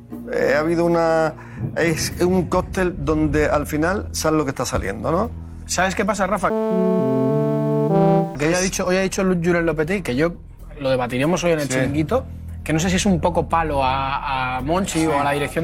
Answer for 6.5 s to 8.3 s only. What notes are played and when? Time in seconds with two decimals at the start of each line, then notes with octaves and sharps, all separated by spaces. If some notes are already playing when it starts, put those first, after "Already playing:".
Already playing: A3
6.71 F#3
7.01 C3
7.30 D3
7.89 E3 G3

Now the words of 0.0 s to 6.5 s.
Eh, ha habido una... Es un cóctel donde al final sale lo que está saliendo, ¿no? ¿Sabes qué pasa, Rafa?